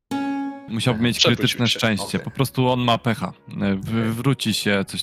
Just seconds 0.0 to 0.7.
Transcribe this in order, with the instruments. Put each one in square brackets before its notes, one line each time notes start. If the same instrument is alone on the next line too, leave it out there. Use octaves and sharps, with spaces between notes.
[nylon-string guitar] C#4